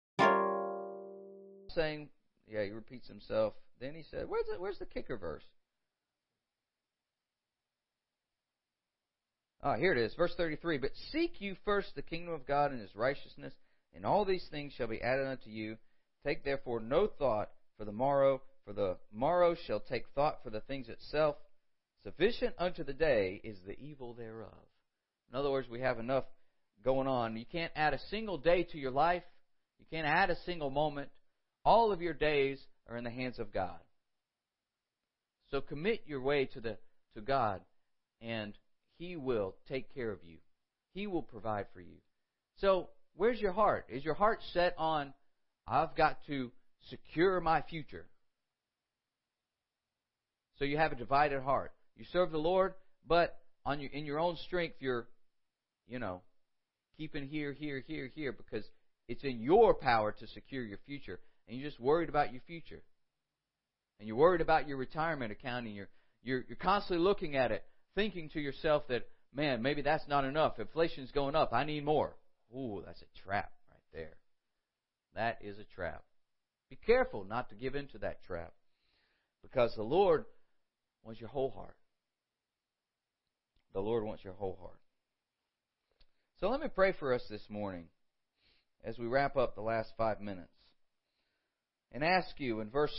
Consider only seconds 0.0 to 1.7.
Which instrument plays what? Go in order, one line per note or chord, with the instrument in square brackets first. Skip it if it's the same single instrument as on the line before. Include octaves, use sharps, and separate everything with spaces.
[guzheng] G3 F4 A#4 C#5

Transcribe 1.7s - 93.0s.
saying, yeah, he repeats himself. Then he said, where's the, where's the kicker verse? Ah, here it is, verse 33. But seek you first the kingdom of God and his righteousness, and all these things shall be added unto you. Take therefore no thought for the morrow, for the morrow shall take thought for the things itself. Sufficient unto the day is the evil thereof. In other words, we have enough going on. You can't add a single day to your life. You can't add a single moment. All of your days are in the hands of God. So commit your way to the to God and he will take care of you. He will provide for you. So, where's your heart? Is your heart set on I've got to secure my future? So you have a divided heart. You serve the Lord, but on your, in your own strength you're you know keeping here, here, here, here because it's in your power to secure your future. And you're just worried about your future. And you're worried about your retirement account and you're, you're, you're constantly looking at it, thinking to yourself that, man, maybe that's not enough. Inflation's going up. I need more. Ooh, that's a trap right there. That is a trap. Be careful not to give into that trap. Because the Lord wants your whole heart. The Lord wants your whole heart. So let me pray for us this morning as we wrap up the last five minutes. And ask you in verse